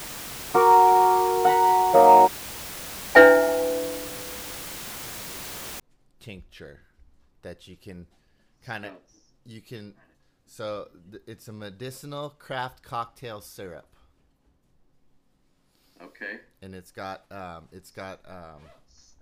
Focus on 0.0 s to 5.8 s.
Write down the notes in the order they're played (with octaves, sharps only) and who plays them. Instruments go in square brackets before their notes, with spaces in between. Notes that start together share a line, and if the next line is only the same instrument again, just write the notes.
[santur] F#4 A#4 D6
F#5 A#5 B5
F#3 A#3 D#4
[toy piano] D4 E4 B4 E5 G5 G#5